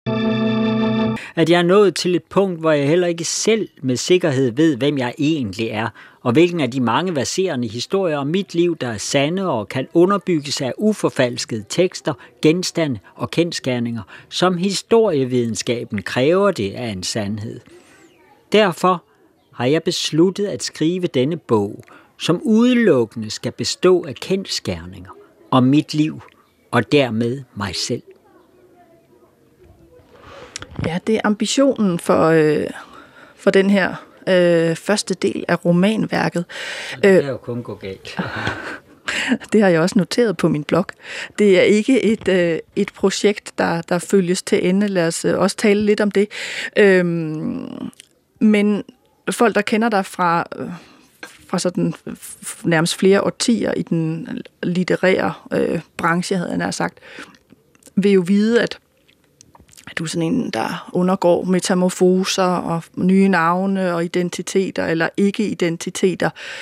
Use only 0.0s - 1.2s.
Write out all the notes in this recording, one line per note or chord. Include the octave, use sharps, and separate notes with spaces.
B2 A3 A5 D6